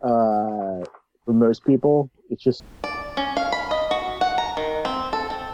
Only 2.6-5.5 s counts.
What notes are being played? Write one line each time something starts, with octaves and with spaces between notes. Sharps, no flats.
D5
C#4
F5
B5
D#5
F#4
F#5
A#5
D#3
C4
A4
C4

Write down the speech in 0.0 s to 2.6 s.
uh, for most people, it's just